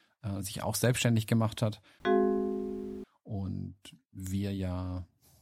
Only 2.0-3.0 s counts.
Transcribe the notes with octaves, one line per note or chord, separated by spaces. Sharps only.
G#3 C4 F#4 G#4 F5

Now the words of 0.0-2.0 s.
äh, sich auch selbstständig gemacht hat